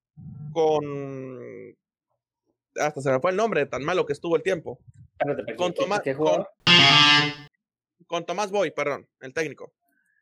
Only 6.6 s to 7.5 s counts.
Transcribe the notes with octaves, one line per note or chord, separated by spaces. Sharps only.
F3
C#3
D3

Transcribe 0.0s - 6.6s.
con, hasta se me fue el nombre, tan malo que estuvo el tiempo con, Tomás,